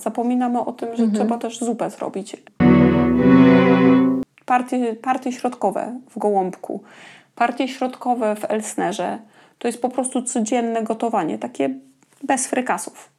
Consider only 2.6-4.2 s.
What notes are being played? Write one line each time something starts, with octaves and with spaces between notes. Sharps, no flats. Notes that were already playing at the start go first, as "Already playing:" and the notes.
Already playing: E2 D3 F#3 B3 F#4
C3 F#3 C4 F#4 B4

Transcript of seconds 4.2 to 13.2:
Partie, partie środkowe w gołąbku Partie środkowe w Elsnerze to jest po prostu codzienne gotowanie, takie bez frykasów.